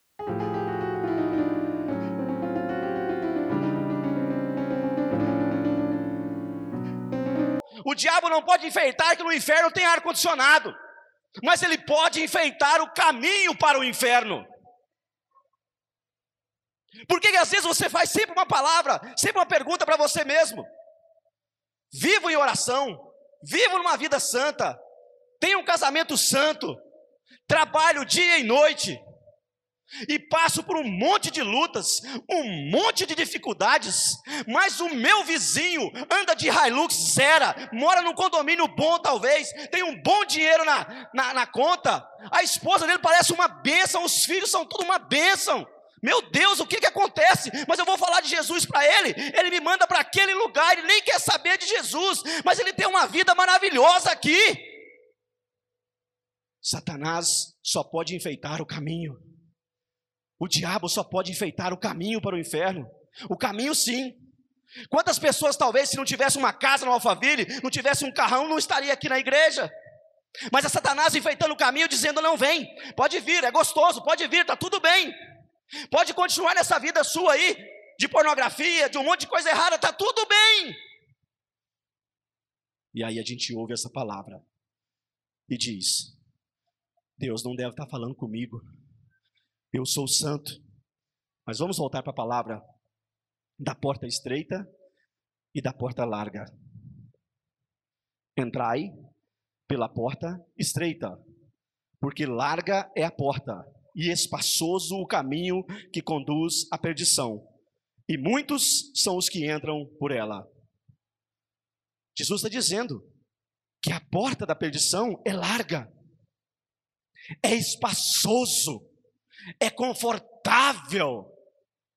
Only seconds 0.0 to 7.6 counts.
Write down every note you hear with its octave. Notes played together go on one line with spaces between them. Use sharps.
G#4
A2 F3 G4
G#4
G4
F#4
F#4
F#4
F4
E4
D#4
E4
D#4
D4
A2 F#3 C#4
C4
C#4
F4
F4
F#4
G4
F#4
F4
E4
D4
C#3 E3 G3 D4
D#4
D#4
D4
C#4
C4
C4
C#4
C4
C#4
D4
A2 F3 C#4
D4
C#4
D4
C#4
D4
D4
D4
B2 F#3
C4
C#4
D#4
D4